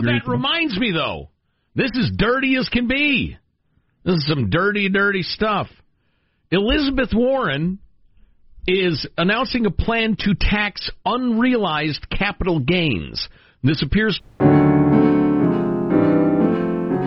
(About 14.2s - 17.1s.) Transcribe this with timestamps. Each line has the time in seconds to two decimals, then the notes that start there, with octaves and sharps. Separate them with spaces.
14.40 D#2 D3 F#3 A3 C#4
14.90 D3 F#3 A3 C4
15.40 C3 F3 G#3
15.90 G2 E3 G3 C4 D#4
16.40 F3 A3 C4
16.90 C#3 F#3